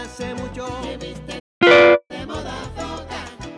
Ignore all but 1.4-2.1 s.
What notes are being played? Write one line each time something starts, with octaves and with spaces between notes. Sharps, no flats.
F4 B4 D5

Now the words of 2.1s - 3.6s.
de moda foca.